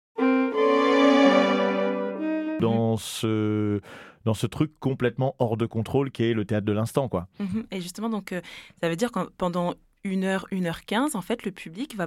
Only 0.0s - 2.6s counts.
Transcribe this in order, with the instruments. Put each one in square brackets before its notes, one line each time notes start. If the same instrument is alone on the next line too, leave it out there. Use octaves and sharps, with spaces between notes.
[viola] C4 A#4
[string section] B3 C#4 D5 [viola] A4 C6
[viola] G3 B4
D#4